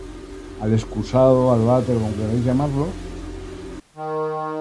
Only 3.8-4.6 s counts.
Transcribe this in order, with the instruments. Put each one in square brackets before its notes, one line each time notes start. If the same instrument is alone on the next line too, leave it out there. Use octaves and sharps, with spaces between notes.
[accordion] D#3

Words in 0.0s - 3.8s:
al excusado, al váter, como queráis llamarlo,